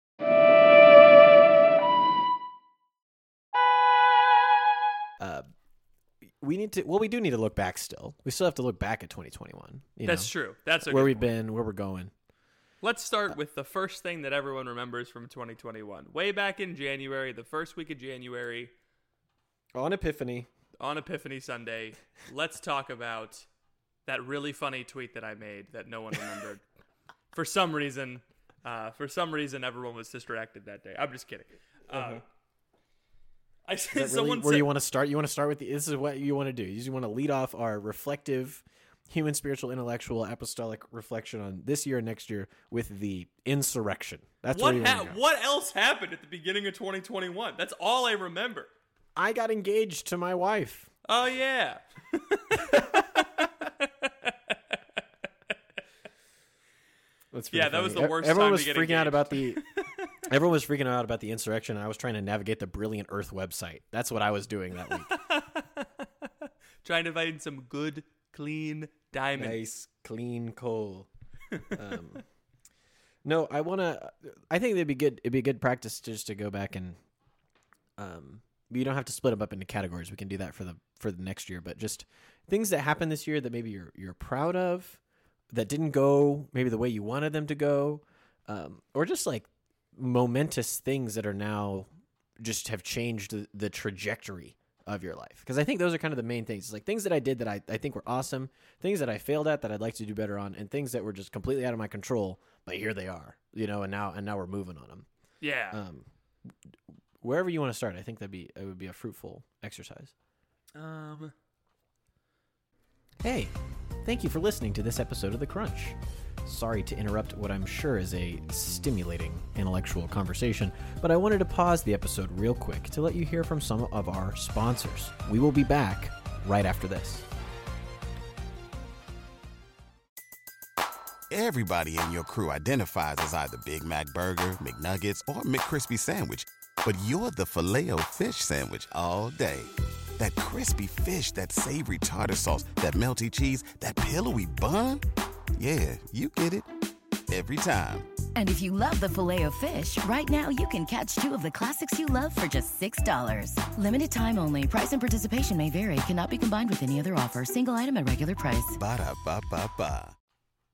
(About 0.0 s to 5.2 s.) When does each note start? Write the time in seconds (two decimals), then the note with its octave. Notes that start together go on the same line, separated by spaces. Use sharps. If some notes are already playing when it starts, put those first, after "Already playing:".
0.24 D5 E5
1.82 B5
3.54 B4 G#5